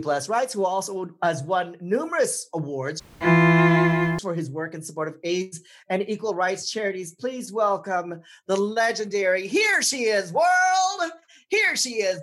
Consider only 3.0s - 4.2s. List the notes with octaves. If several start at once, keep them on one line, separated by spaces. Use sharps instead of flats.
E3 F4